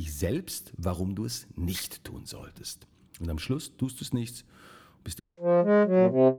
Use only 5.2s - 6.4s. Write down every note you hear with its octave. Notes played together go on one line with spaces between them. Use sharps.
F3
G#3
F#3
A#2
C3